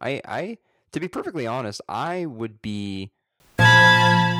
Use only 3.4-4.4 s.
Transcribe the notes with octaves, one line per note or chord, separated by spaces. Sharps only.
A#2 F3 A5 B5 G#6